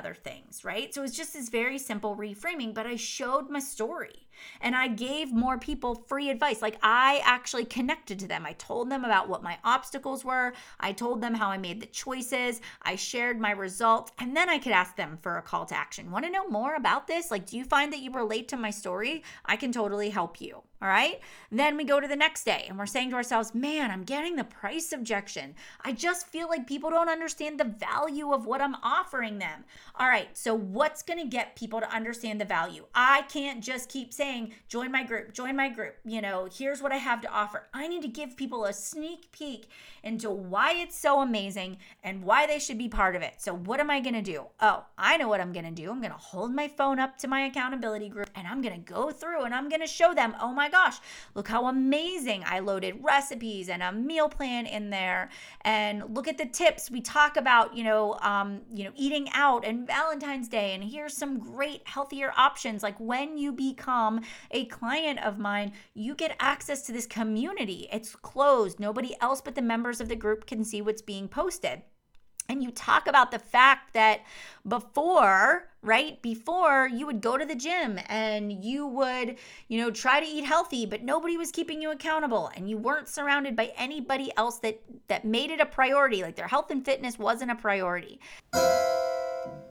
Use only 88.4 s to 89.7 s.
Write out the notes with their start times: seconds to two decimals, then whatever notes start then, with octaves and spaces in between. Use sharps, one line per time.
88.53 E4 B4 C5 F5